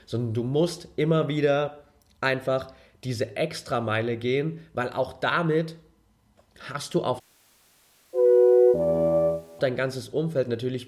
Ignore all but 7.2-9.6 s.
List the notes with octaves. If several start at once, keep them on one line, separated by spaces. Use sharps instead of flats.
F#4 B4
E2 D5